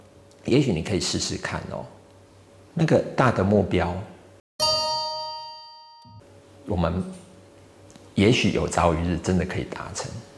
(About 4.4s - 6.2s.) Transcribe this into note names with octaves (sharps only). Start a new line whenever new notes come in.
D#5 A#5